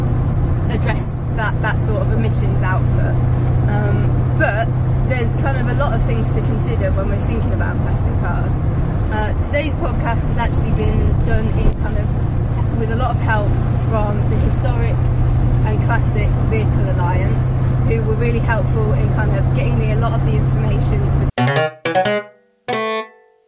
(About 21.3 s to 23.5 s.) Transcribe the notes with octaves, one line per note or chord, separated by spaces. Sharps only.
B2
C#3
D#3
E3
F#3
G#3
B3
A3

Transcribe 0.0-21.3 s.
address that, that sort of emissions output. Um, but there's kind of a lot of things to consider when we're thinking about classic cars. Uh, today's podcast has actually been done in kind of with a lot of help from the historic and classic vehicle alliance who were really helpful in kind of getting me a lot of the information for